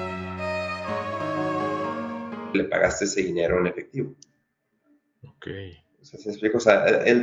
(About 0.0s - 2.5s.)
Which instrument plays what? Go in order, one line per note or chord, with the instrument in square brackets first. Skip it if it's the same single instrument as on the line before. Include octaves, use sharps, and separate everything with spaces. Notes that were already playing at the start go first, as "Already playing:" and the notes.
Already playing: [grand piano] F#2 F#3 [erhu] E5
[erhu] D#5
[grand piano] G#2 G#3 [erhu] C#5
[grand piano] E4
D#3 D#4
F#3 F#4
F#4
G#3 G#4
A#3 A#4
G#3 G#4